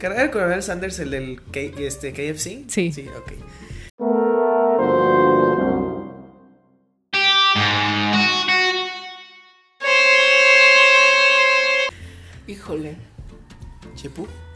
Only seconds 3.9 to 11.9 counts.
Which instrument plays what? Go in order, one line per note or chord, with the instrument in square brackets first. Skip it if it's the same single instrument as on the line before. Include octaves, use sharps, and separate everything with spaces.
[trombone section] A3 B3 A#4
D2 G2 F3 A#3 F#4 C5
C2 F#2
[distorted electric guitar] G4
G#2
F#4
F#4
[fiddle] C5 C#5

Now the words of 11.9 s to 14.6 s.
Híjole, Chipu,